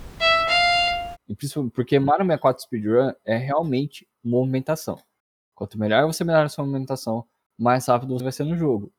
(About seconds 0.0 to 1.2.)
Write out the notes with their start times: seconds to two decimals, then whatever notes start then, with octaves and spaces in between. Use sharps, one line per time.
0.21 E5
0.48 F5